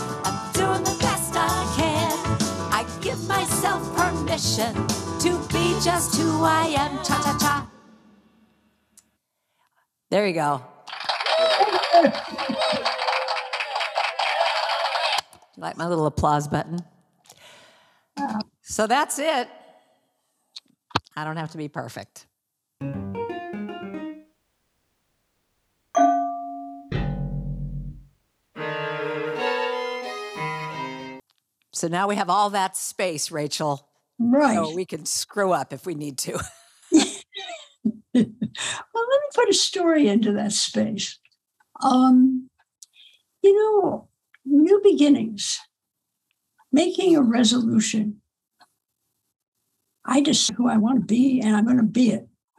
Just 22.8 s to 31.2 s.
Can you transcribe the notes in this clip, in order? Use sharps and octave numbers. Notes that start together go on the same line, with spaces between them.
C#3
G2
A#4
F4
G#3
F4
G3
D#4
C#4 F5 D6
F#1 B2 D3
D3 D#3 D#4 A#4
B3 C#5 A5 A#5
C6
G#4 D#5
D#3 B5
C3 D#4 C5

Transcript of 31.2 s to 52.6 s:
So now we have all that space, Rachel. Right. So we can screw up if we need to. well, let me put a story into that space. Um, you know, new beginnings, making a resolution. I decide who I want to be, and I'm going to be it.